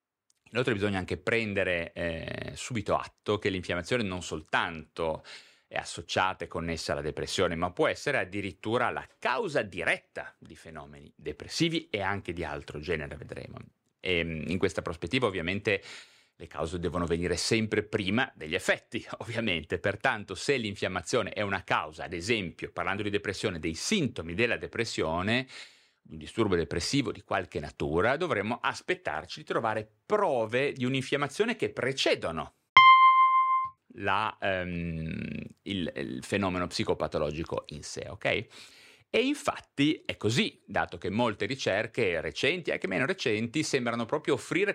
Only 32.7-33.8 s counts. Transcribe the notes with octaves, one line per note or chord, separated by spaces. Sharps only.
C6